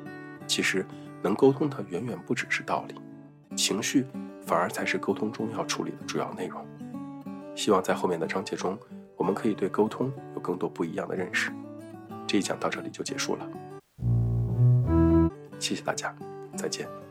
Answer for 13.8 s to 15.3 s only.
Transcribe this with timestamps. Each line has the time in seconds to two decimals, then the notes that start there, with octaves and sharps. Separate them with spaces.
14.00 A#1
14.52 B2
14.85 E2 E4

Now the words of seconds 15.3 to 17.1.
谢谢大家。再见。